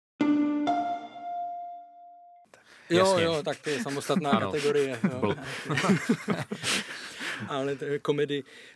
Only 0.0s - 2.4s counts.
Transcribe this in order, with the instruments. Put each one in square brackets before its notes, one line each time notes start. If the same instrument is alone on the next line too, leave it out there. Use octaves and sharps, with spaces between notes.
[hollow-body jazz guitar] D4
F5